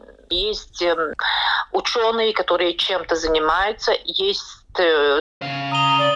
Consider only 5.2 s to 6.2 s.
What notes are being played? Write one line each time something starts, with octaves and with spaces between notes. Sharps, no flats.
C#3 F5
A#5 D#6 D#7 G7
D5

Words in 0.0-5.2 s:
Есть эм, ученые, которые чем-то занимаются, есть э,